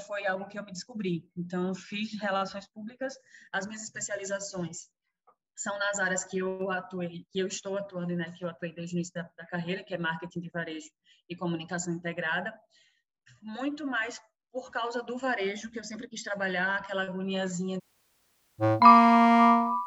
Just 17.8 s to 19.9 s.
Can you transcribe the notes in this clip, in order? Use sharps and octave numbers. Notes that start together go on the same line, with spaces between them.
A2
A#3 B5 D6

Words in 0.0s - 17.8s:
foi algo que eu me descobri. Então, fiz relações públicas, as minhas especializações são nas áreas que eu atuei, que eu estou atuando, né, que eu atuei desde o início da, da carreira, que é marketing de varejo e comunicação integrada, muito mais por causa do varejo, que eu sempre quis trabalhar, aquela agoniazinha